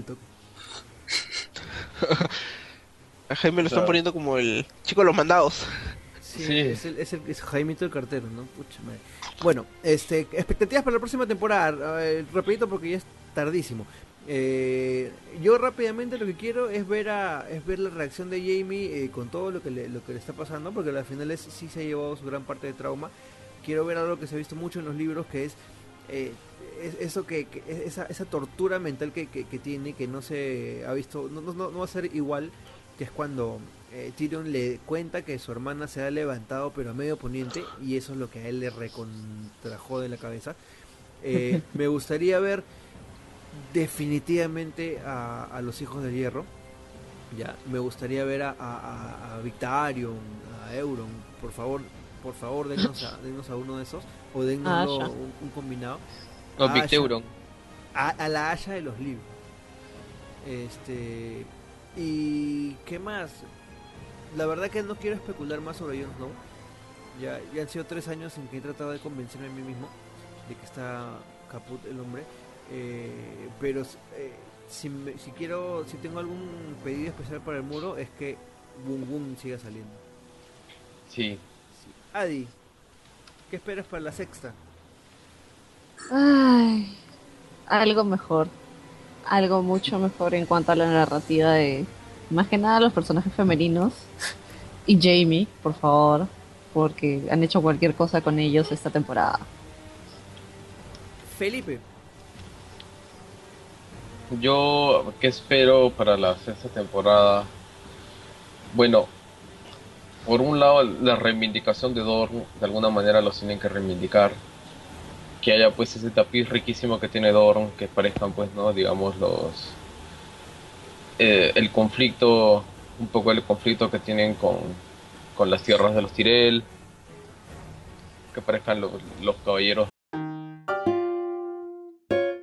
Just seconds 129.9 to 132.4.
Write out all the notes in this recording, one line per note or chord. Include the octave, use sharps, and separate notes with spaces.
D#3
G4 D5 F6
F4
F4 C#5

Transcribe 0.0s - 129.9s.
al toque. A Jaime lo están poniendo como el chico de los mandados. Sí, Sí. Es, el, es, el, es Jaimito el cartero, ¿no? Pucha madre. Bueno, este, expectativas para la próxima temporada. Eh, rapidito porque ya es tardísimo. Eh, yo rápidamente lo que quiero es ver a es ver la reacción de Jamie eh, con todo lo que le, lo que le está pasando porque al final es, sí se ha llevado su gran parte de trauma. Quiero ver algo que se ha visto mucho en los libros que es eh, es- eso que, que- esa, esa tortura mental que, que, que tiene que no se ha visto no, no no va a ser igual que es cuando eh, Tyrion le cuenta que su hermana se ha levantado pero a medio poniente y eso es lo que a él le recontrajó de la cabeza. Eh, me gustaría ver definitivamente a, a los hijos del hierro. Ya, me gustaría ver a, a, a- a Victarion, a Euron, por favor, por favor, denos a, denos a uno de esos o denos Asha. un, un combinado. No, Victeuron. A, a la Haya de los libros. Este. ¿Y qué más? La verdad que no quiero especular más sobre Jon Snow. Ya, ya han sido tres años en que he tratado de convencerme a mí mismo de que está caput el hombre. Eh, pero eh, si, me- si quiero, si tengo algún pedido especial para el muro es que Boom Boom siga saliendo. Sí. Adi, ¿qué esperas para la sexta? Ay, algo mejor. Algo mucho mejor en cuanto a la narrativa de. Más que nada los personajes femeninos. Y Jamie, por favor. Porque han hecho cualquier cosa con ellos esta temporada. Felipe, Yo, ¿qué espero para la sexta temporada? Bueno, por un lado, la reivindicación de Dorn, de alguna manera los tienen que reivindicar. Que haya pues ese tapiz riquísimo que tiene Dorn, que parezcan pues, ¿no? Digamos, los... eh, el conflicto, un poco el conflicto que tienen con, con las tierras de los Tyrell. Que parezcan los, los caballeros,